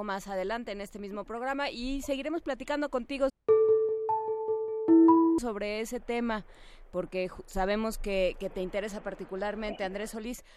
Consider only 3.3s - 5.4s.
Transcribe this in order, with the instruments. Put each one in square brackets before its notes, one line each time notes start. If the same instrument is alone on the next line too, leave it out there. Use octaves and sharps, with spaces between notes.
[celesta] A4
A4
A4
A5
A4
A4
A4
E4
B5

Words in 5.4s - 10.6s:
sobre ese tema, porque sabemos que, te interesa particularmente. Andrés Solís,